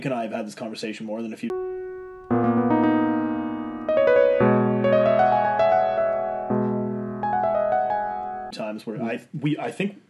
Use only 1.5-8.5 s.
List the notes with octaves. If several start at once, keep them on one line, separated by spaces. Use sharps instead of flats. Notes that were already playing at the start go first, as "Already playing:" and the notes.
Already playing: F#4
A#2 A#3 B3
A#3
B3
D#4
D#4
D#5
C#5
B4
C#5
B2 G#3
C#5
D#5
E5
F#5
G#5
G#5
E5
F#5
E5
B2 G#3
G#5
F#5
E5
D#5
F#5
G#5